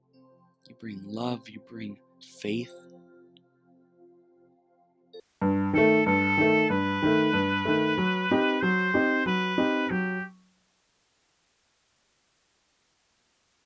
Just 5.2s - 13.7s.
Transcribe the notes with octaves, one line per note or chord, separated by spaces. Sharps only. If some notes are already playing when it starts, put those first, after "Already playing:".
G2
D#3 A3 A4
G2 A4
D#3 A3
G2 B4
D#3 A3
G2
D#3 A3
F#3
C4 D#4 G4
F#3 C5
C4 D#4 G4
F#3 B4
C4 D#4 G4
F#3 G4